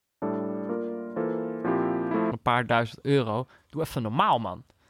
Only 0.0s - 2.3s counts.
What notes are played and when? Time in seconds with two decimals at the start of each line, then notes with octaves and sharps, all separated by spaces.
0.22 A2 G3 D4 A4 D5
0.69 A#3 F4 A#4 D5
1.16 E3 A#3 F4 A4 C5
1.64 A#2 F3 C4 E4 G4
2.11 F3 A3 E4